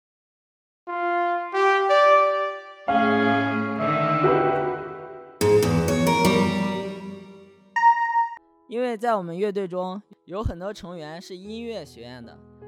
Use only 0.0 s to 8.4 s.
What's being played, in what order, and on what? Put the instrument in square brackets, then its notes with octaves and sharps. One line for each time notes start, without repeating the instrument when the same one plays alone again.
[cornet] F4
G4
D5
[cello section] A2 G#4 [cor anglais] C#4 [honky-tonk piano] F5
[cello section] D3 D#3 [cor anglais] E5
[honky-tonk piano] F#4 G4 B4
[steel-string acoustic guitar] G#2
E2
C#5
A#4
G3
[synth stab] A#5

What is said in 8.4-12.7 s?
：“因为在我们乐队中有很多成员是音乐学院的，